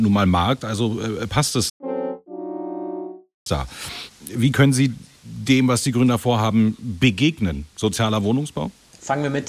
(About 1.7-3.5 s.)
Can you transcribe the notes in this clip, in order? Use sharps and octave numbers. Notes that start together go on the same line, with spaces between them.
E2 F#3 C4 C#4 A4
F#3 D4 D#4 F4 F#4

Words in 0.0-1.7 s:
nun mal Markt, also äh, passt es